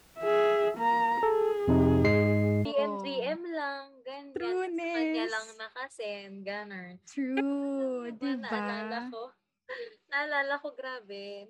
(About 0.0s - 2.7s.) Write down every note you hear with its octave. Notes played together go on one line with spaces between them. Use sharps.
G#4 E5
A#3 A#5
G#4 A4
F2 C3 D#4
G#2 G#3 C7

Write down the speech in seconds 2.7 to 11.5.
DM, DM lang, ganyan. Trueness. Sa kanya lang nakasend, ganun. True, diba? Naalala ko. Naalala ko, grabe.